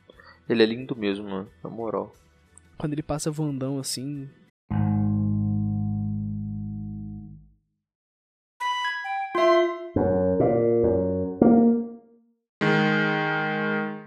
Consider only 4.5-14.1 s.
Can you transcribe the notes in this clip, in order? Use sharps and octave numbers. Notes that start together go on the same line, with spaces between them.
G#1 G#2
B5
G#6
G5
F4 E5 C6
F#2
A#2
F#2
A#3
D#3 G#3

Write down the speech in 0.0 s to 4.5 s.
Ele é lindo mesmo, mano, na moral. Quando ele passa voandão, assim,